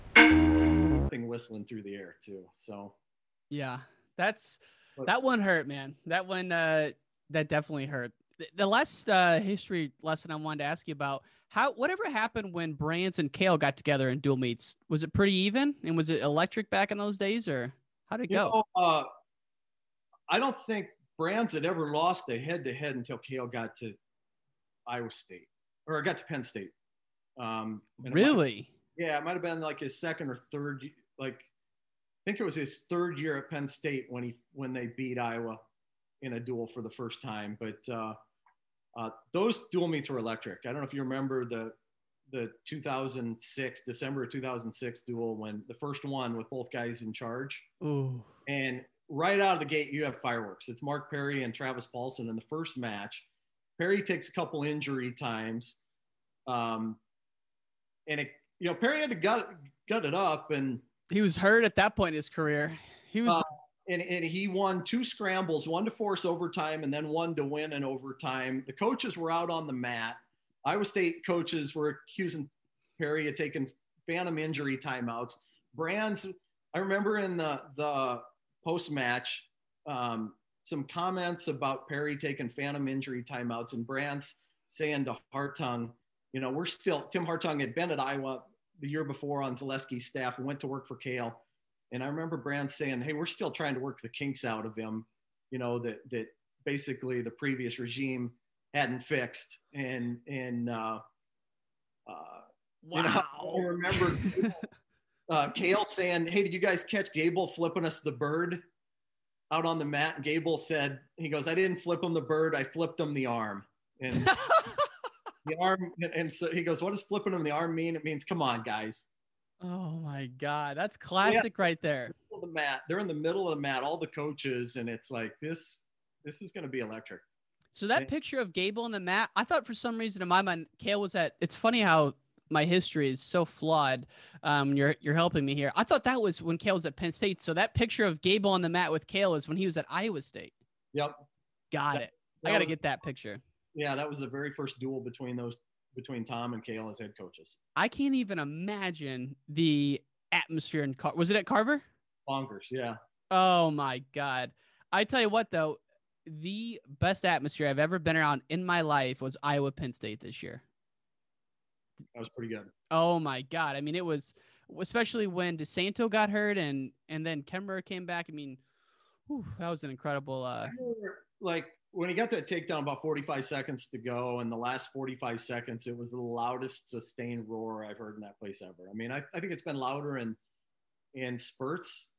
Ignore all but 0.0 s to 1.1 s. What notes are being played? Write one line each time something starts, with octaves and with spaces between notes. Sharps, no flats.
A#3 D#4
E2
E2
C#2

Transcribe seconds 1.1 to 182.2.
thing whistling through the air too. So Yeah, that's that one hurt, man. That one uh that definitely hurt. The- The last uh history lesson I wanted to ask you about how whatever happened when Brands and Cael got together in dual meets, was it pretty even? And was it electric back in those days or how did it you go? know, uh, I don't think Brands had ever lost a head to head until Cael got to Iowa State or got to Penn State. Um, and it might- really? Yeah, it might have been like his second or third. Like, I think it was his third year at Penn State when he when they beat Iowa in a duel for the first time. But uh, uh, those dual meets were electric. I don't know if you remember the the 2006 December 2006 duel when the first one with both guys in charge. Ooh. And right out of the gate, you have fireworks. It's Mark Perry and Travis Paulson in the first match. Perry takes a couple injury times. Um, and it, you know, Perry had to gut, gut it up and He was hurt at that point in his career. He was uh, and, and he won two scrambles, one to force overtime and then one to win in overtime. The coaches were out on the mat. Iowa State coaches were accusing Perry of taking phantom injury timeouts. Brands, I remember in the the post match, um, some comments about Perry taking phantom injury timeouts, and Brands saying to Hartung, you know, we're still Tim Hartung had been at Iowa the year before on Zalesky's staff and went to work for Cael. And I remember Brands saying, "Hey, we're still trying to work the kinks out of him, you know, that that basically the previous regime hadn't fixed." And and uh, uh, you know, I remember uh, Cael saying, "Hey, did you guys catch Gable flipping us the bird out on the mat?" And Gable said, "He goes, I didn't flip him the bird, I flipped him the arm." And the arm, and, so he goes, "What does flipping him the arm mean?" It means, "Come on, guys." Oh my god, that's classic yeah. right there. The mat, they're in the middle of the mat, all the coaches, and it's like this. This is going to be electric. So that picture of Gable on the mat, I thought for some reason in my mind, Cael was at. It's funny how my history is so flawed. Um, you're you're helping me here. I thought that was when Cael was at Penn State. So that picture of Gable on the mat with Cael is when he was at Iowa State. Yep. Got that, it. I got to get that picture. Yeah, that was the very first duel between those between Tom and Cael as head coaches. I can't even imagine the atmosphere in Car- was it at Carver? Bonkers, yeah. Oh my god. I tell you what though, the best atmosphere I've ever been around in my life was Iowa Penn State this year. That was pretty good. Oh my god! I mean, it was especially when DeSanto got hurt and and then Kemerer came back. I mean, whew, that was an incredible. Uh, remember, like when he got that takedown, about 45 seconds to go, and the last 45 seconds, it was the loudest sustained roar I've heard in that place ever. I mean, I, I think it's been louder in in spurts.